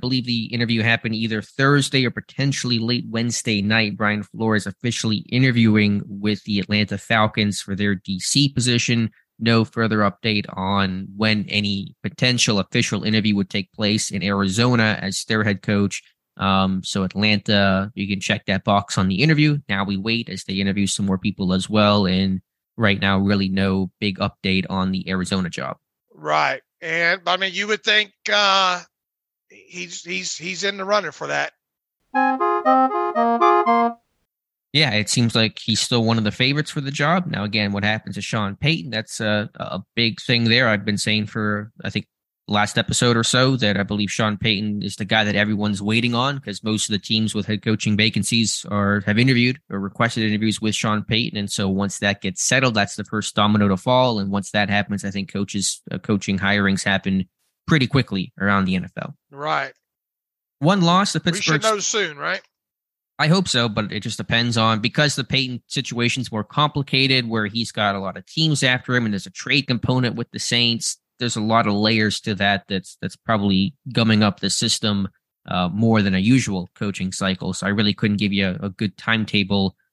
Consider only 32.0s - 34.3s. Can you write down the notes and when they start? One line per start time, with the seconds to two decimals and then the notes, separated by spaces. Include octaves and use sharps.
32.15 C4 G#5
32.40 F4 G#4
32.65 C4 D#5
32.90 F4 G#4
33.15 A#3 D#5
33.40 F4 G#4 D6
33.66 A#3 C6